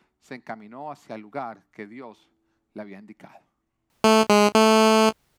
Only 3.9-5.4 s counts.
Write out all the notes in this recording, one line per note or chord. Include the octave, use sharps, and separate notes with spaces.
A3
G#3
A3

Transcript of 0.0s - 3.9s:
se encaminó hacia el lugar que Dios le había indicado.